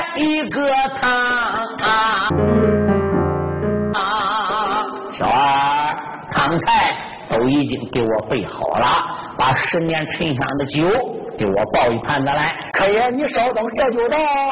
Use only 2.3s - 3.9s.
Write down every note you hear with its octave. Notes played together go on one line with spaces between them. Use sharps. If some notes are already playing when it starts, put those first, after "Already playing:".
Already playing: F2 D3 F3
G#3
A#3
A3
G#3
G3
F2 D3 F3
G#3